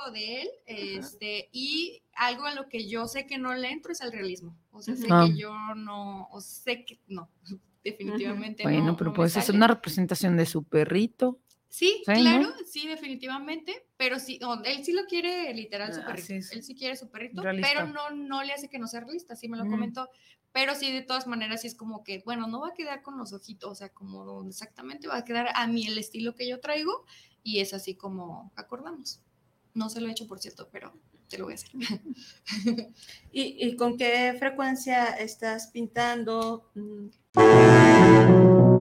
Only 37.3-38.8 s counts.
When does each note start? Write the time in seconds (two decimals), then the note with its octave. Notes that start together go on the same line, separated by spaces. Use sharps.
37.37 A2 F#4
37.52 B2
37.68 B2
37.83 B2
37.98 F#3
38.12 B2
38.28 F#3
38.43 F#3
38.58 B2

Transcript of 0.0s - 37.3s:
de él, este, y algo en lo que yo sé que no le entro es el realismo. O sea, sé que ah. yo no, o sé que no, definitivamente bueno, no. Bueno, pero puede ser una representación de su perrito. Sí, claro, sí, definitivamente, pero sí, él sí lo quiere literal su ah, perrito, él sí quiere su perrito, pero no, no le hace que no sea realista, sí me lo comentó, pero sí, de todas maneras, sí es como que, bueno, no va a quedar con los ojitos, o sea, como exactamente va a quedar a mí el estilo que yo traigo, y es así como acordamos. No se lo he hecho, por cierto, pero te lo voy a hacer. ¿Y, y con qué frecuencia estás pintando?